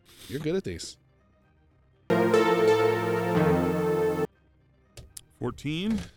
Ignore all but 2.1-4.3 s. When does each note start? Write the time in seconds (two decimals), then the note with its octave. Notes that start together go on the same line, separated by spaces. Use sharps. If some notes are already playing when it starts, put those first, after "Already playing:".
Already playing: A2 F3 A#4
2.34 A4
2.68 A4
3.35 F2 D#3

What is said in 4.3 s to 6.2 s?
14?